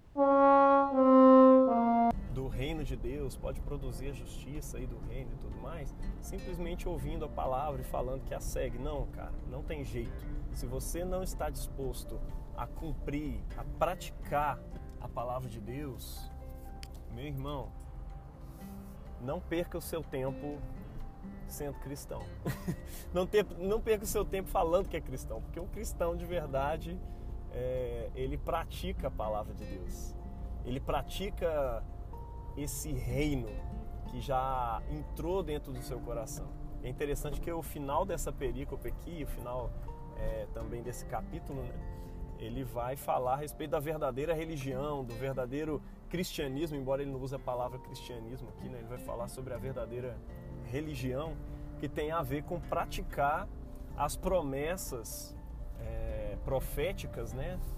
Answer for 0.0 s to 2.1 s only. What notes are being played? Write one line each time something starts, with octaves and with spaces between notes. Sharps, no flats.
C#4
C4
A#3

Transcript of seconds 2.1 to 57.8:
do reino de Deus, pode produzir a justiça aí do reino e tudo mais, simplesmente ouvindo a palavra e falando que a segue. Não, cara, não tem jeito. Se você não está disposto a cumprir, a praticar a palavra de Deus, meu irmão, não perca o seu tempo sendo cristão. não, ter, não perca o seu tempo falando que é cristão, porque um cristão de verdade, é, ele pratica a palavra de Deus. Ele pratica esse reino que já entrou dentro do seu coração. É interessante que o final dessa perícope aqui, o final é, também desse capítulo, né, ele vai falar a respeito da verdadeira religião, do verdadeiro cristianismo, embora ele não use a palavra cristianismo aqui, né, ele vai falar sobre a verdadeira religião que tem a ver com praticar as promessas é, proféticas, né,